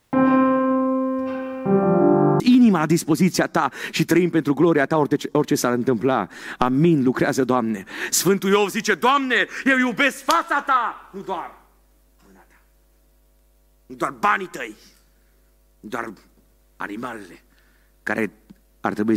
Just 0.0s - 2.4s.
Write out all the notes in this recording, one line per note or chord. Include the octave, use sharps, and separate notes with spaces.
C4
G3
F3
D3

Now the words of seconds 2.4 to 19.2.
inima la dispoziția Ta și trăim pentru gloria Ta orice, orice s-ar întâmpla. Amin, lucrează, Doamne. Sfântul Iov zice, Doamne, eu iubesc fața Ta, nu doar mâna Ta. Nu doar banii Tăi, nu doar animalele care ar trebui